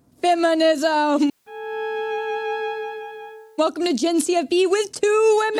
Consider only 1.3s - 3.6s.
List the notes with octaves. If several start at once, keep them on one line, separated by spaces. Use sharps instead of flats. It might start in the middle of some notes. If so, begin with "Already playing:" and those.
A4 G#5